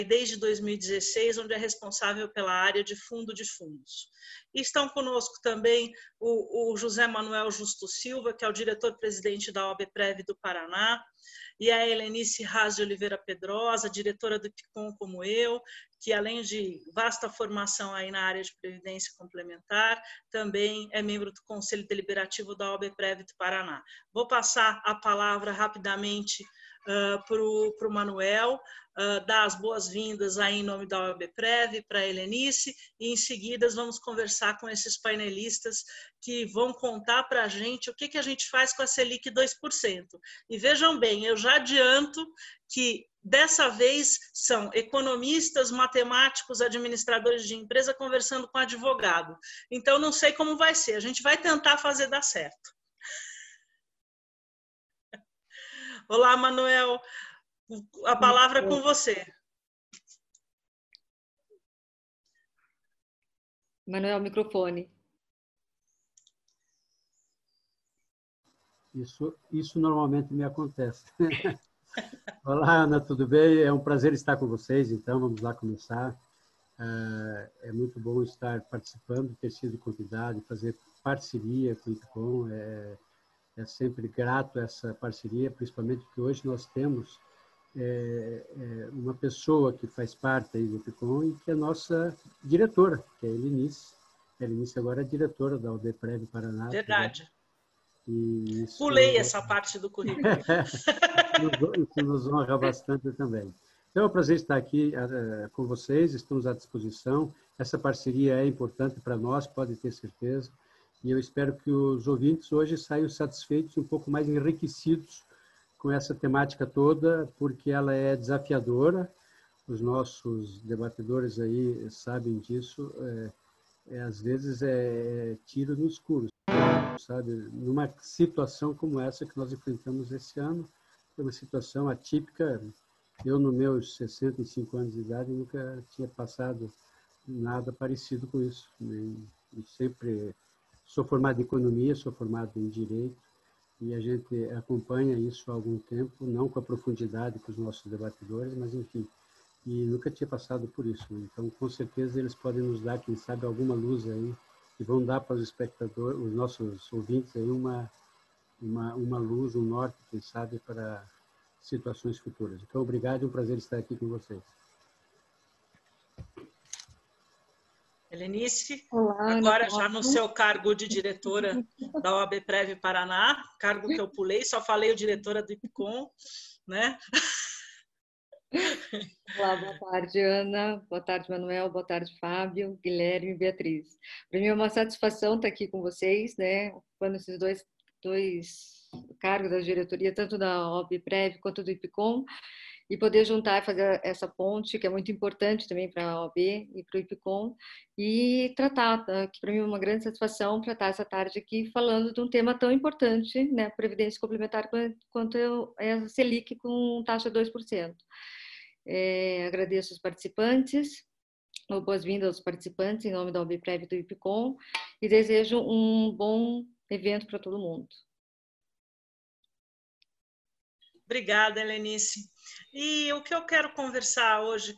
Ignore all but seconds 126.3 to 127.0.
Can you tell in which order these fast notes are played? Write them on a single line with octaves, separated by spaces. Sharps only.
G3 B2 E3 D3 F#2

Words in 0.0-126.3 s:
desde 2016, onde é responsável pela área de fundo de fundos. Estão conosco também o, o José Manuel Justo Silva, que é o diretor-presidente da OBPrev do Paraná, e a Helenice Raz de Oliveira Pedrosa, diretora do PICOM como eu, que além de vasta formação aí na área de previdência complementar, também é membro do Conselho Deliberativo da OBPrev do Paraná. Vou passar a palavra rapidamente uh, para o Manuel, uh, dar as boas-vindas aí em nome da OABPrev para a Helenice e em seguida vamos conversar com esses painelistas que vão contar para a gente o que, que a gente faz com a Selic 2%. E vejam bem, eu já adianto que dessa vez são economistas, matemáticos, administradores de empresa conversando com advogado. Então não sei como vai ser, a gente vai tentar fazer dar certo. Olá, Manuel. A palavra é com você. Manuel, microfone. Isso, isso normalmente me acontece. Olá, Ana, tudo bem? É um prazer estar com vocês, então vamos lá começar. É, é muito bom estar participando, ter sido convidado, fazer parceria com o IPCOM. É, é sempre grato essa parceria, principalmente porque hoje nós temos é, é, uma pessoa que faz parte aí do PICOM e que é nossa diretora, que é a Elinice. A Elinice agora é diretora da UDPREV Paraná. Verdade. E isso, Pulei essa parte do currículo. isso nos honra bastante também. Então, é um prazer estar aqui uh, com vocês, estamos à disposição. Essa parceria é importante para nós, pode ter certeza. E eu espero que os ouvintes hoje saiam satisfeitos um pouco mais enriquecidos com essa temática toda, porque ela é desafiadora. Os nossos debatedores aí sabem disso. É, é, às vezes é, é tiro no escuro,